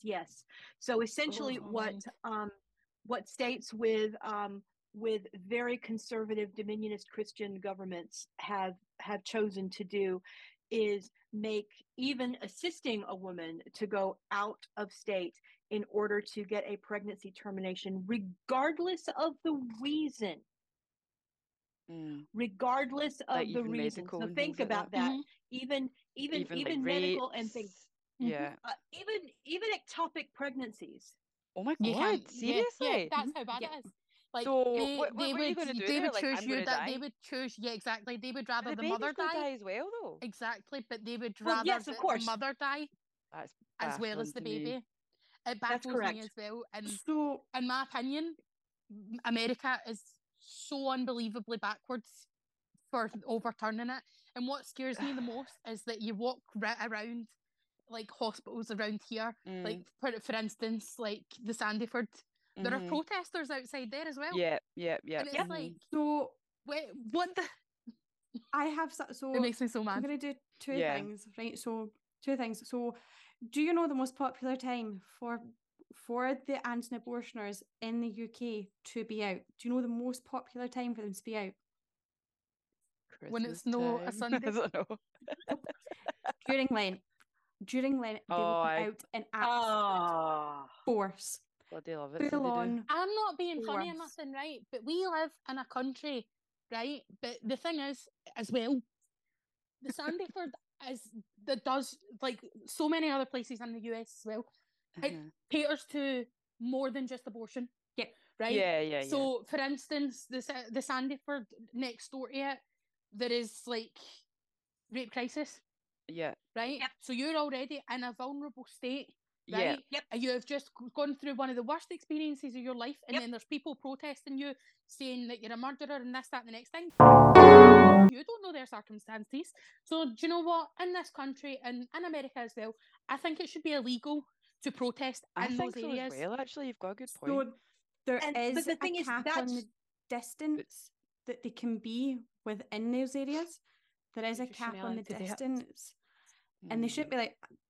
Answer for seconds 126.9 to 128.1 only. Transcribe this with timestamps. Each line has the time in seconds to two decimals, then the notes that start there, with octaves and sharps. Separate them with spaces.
127.00 D2 A#2 D3
127.35 F#2 C3 B3 D4 F#4 G#4 A4
127.83 G3